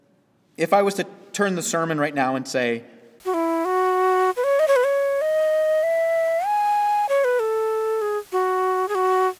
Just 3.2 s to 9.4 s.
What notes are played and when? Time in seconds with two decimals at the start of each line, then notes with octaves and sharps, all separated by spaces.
3.26 F#4
3.34 E4
3.65 F#4
4.37 B4
4.44 C#5
4.59 D#5
4.68 C#5
4.76 B4
4.84 C#5
5.21 D#5
5.83 E5
6.46 G#5
7.09 C#5
7.24 B4
7.40 A4
8.02 G#4
8.32 F#4
8.88 G#4
8.95 F#4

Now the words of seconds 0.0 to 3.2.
if I was to turn the sermon right now and say,